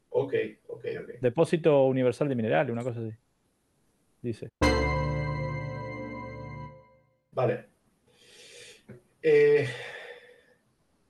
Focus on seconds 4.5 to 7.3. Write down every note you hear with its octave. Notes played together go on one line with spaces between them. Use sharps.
C#2 A#2 D3 C5 B5 C7